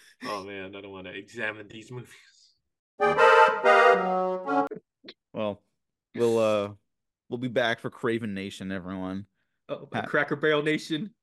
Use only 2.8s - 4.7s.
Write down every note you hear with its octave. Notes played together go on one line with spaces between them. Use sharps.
D#2 G#4 D5 G5
A4 A#4 C5 D#5 A5 B5
A#3 G4 B4 D#5 F5 A#5
F#3
D3 C#4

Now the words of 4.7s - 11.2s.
Well, we'll uh we'll be back for Kraven Nation, everyone. Oh, Pat- Cracker Barrel Nation.